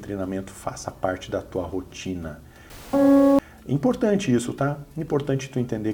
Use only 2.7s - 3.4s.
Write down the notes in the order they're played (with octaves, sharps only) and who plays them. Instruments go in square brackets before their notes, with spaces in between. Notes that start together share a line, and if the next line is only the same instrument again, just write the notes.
[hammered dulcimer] C#4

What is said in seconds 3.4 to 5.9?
Importante isso, tá? Importante tu entender